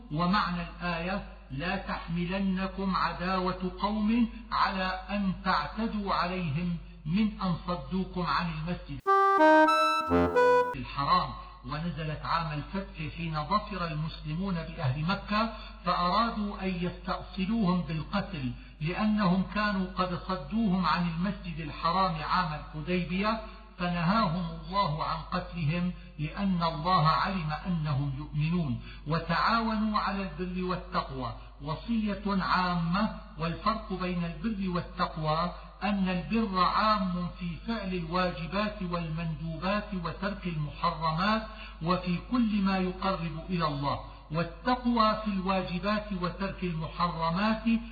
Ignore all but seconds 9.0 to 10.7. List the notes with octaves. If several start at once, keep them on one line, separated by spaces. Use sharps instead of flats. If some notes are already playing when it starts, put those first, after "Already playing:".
G4
D#4
E6
F2
B4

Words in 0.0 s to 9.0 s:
ومعنى الآية لا تحملنكم عداوة قوم على أن تعتدوا عليهم من أن صدوكم عن المسجد